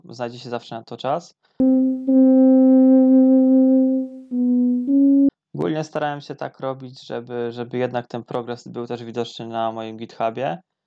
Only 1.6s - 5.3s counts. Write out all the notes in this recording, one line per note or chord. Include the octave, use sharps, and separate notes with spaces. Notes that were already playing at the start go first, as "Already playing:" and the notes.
Already playing: C4
C4
B3
C#4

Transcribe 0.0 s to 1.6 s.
Znajdzie się zawsze na to czas.